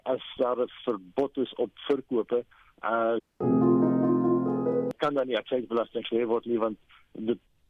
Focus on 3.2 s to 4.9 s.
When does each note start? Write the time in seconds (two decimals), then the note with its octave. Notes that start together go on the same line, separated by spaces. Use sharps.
3.40 D2 C3 F3 G#4
3.61 F4
3.82 D#4
4.03 F4
4.24 F4
4.46 G#4
4.66 B4